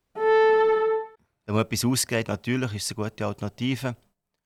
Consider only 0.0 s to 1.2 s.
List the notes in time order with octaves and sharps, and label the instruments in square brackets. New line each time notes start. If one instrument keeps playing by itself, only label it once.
[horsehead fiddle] A4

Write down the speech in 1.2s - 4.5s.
Wenn man etwas ausgeht, natürlich ist es eine gute Alternative.